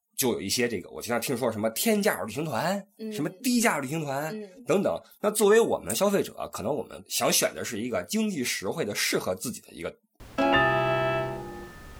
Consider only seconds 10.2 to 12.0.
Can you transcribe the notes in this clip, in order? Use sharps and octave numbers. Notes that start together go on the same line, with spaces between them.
G2 A#2 C#4 E4 G#5
C3 D#6 A6 F7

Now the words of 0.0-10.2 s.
就有一些这个，我经常听说什么天价旅行团，嗯什么低价旅行团、嗯等等。那作为我们消费者，可能我们想选的是一个经济实惠的、适合自己的一个